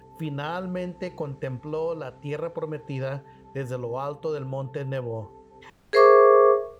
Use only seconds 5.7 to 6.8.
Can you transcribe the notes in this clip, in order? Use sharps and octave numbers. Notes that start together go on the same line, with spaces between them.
G#4 A#4 C5 E5 C#6 D6